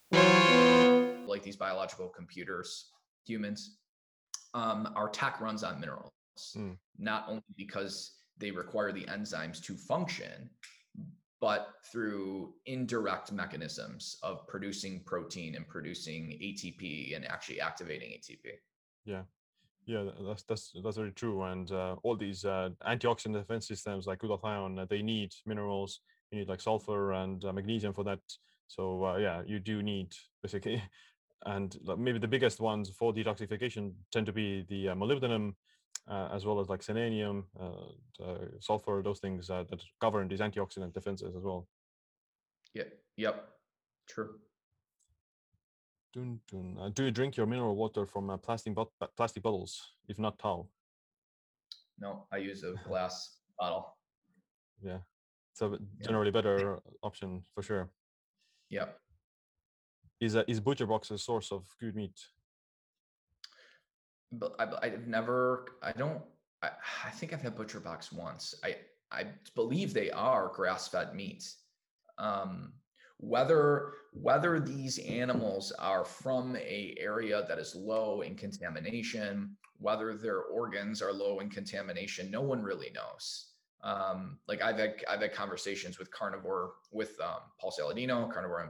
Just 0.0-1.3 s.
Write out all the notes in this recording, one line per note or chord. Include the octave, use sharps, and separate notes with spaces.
E3 F#3 F4 C5 C#5
B3